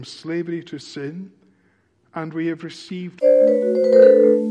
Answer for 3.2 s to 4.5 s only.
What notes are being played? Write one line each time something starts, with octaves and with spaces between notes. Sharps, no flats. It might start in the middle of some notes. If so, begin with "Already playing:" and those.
D4 C5 D5
A3
B4 C#5
F#4
C5
A3 B4
A#4 C5
D4 A4 B4
A3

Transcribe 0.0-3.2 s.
slavery to sin, and we have received